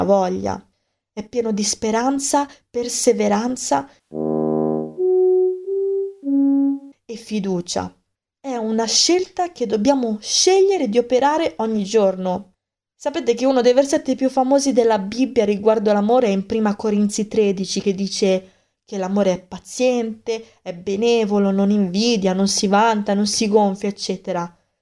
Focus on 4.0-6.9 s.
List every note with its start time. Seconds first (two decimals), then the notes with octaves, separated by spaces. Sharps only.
4.14 D#2
4.99 F#4
5.66 G4
6.25 C#4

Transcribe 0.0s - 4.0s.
ha voglia è pieno di speranza, perseveranza